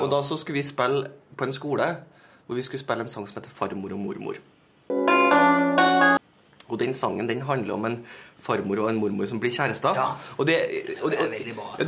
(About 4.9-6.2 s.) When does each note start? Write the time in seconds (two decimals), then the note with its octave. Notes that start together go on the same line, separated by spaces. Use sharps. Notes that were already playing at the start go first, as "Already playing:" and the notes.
Already playing: G#3 C#4 F#4 B4
5.08 F4
5.31 F3 A3 C#4 D4
5.78 F#4
6.01 G#4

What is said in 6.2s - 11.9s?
Og den sangen den handler om en farmor og en mormor som blir kjærester. Ja. Og, det, og, det, Det bra, altså.